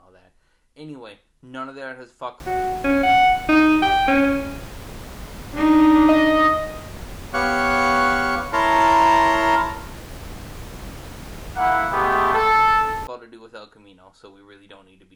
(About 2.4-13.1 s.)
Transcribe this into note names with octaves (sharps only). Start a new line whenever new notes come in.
F#4
C#4
F#5
D#4
G5
C#4
D4 D#4
D#5
B3 G4 C#5 F5 C#6 F#6
E4 A#4 C#5 A5 A#5 C6
A#3 E4 F#5
G#3 A3 B3 G4
A4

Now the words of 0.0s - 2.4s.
all that. Anyway, none of that has fuck